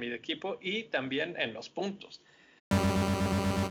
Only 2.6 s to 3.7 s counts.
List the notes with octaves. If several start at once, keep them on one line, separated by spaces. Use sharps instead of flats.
F#2 G3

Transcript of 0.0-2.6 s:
mi equipo y también en los puntos.